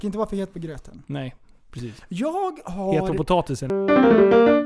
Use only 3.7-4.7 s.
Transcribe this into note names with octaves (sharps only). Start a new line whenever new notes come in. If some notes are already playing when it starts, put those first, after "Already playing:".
Already playing: G3
D4
C4
A#3
A3
G3
A#3
D4